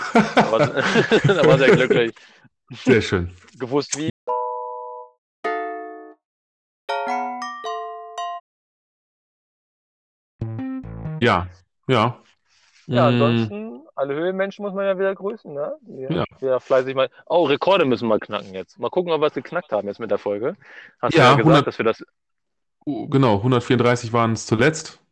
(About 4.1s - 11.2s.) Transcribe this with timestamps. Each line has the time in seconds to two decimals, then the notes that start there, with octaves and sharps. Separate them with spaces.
4.27 B4 D#5 A5 B5
5.44 D#4 F#4 A4 F5
6.89 G#4 C#5 F5 A5 A#5 F6
7.07 B3 F#5 B5 C#7
7.42 D6 A#6
7.64 A4 F5 C6
8.18 F5 C6
10.41 A2
10.58 C4
10.83 A1
11.05 D#3